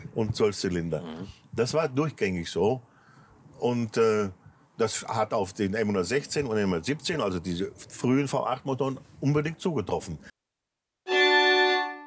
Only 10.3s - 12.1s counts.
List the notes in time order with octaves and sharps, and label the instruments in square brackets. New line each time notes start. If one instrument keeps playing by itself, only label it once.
[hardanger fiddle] D4 A5 [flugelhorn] F#4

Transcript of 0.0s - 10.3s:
und 12 Zylinder. Das war durchgängig so. Und äh, das hat auf den M116 und M117, also diese frühen V8-Motoren, unbedingt zugetroffen.